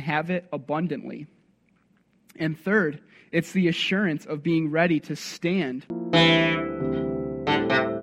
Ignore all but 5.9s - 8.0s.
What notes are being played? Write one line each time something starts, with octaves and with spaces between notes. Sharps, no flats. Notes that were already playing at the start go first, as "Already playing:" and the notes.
Already playing: F3 A#3 E4
D2 D3 E3 G3 C4
D2 C3 E3 G3 C4
A2 D3 G3 C4 E4
C3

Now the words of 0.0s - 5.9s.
have it abundantly." And third, it's the assurance of being ready to stand